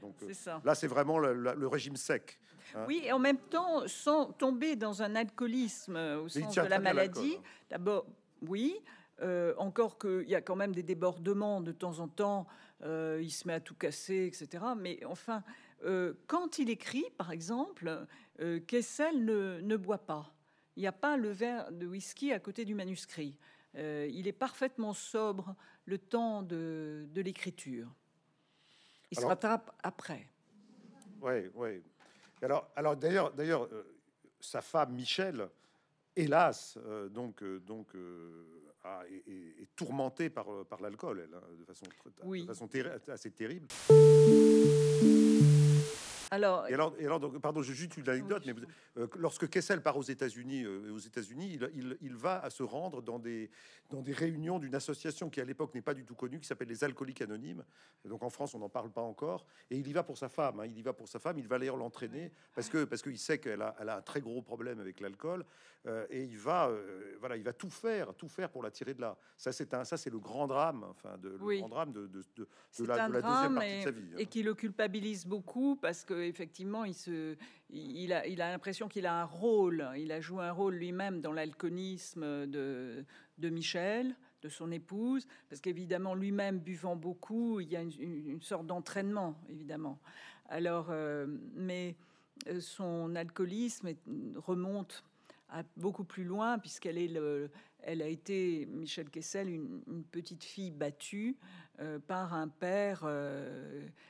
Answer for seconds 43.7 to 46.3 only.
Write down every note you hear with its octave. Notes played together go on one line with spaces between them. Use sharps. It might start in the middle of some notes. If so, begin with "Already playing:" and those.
D3 A4
A3 D4
D3
A3 D4
D3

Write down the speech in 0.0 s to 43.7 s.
Donc euh, là, c'est vraiment le, régime sec. Hein. Oui, et en même temps, sans tomber dans un alcoolisme au sens de la maladie. Hein. D'abord, oui. Encore qu'il y a quand même des débordements de temps en temps, il se met à tout casser, etc. Mais enfin, quand il écrit, par exemple, Kessel ne, ne boit pas. Il n'y a pas le verre de whisky à côté du manuscrit. il est parfaitement sobre le temps de, de l'écriture. Il se rattrape après. Oui, oui. Alors, alors d'ailleurs, d'ailleurs, sa femme Michel, hélas, euh, donc, euh, donc euh, est, tourmentée par, par l'alcool, elle, hein, de façon, de façon assez terrible.